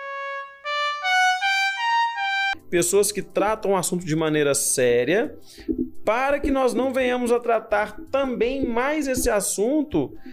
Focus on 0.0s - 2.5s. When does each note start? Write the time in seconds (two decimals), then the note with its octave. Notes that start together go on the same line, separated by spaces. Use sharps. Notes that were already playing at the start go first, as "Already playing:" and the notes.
Already playing: C#5
0.66 D5
1.04 F#5
1.42 G5
1.79 A#5
2.18 G5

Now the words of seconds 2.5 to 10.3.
pessoas que tratam o assunto de maneira séria, para que nós não venhamos a tratar também mais esse assunto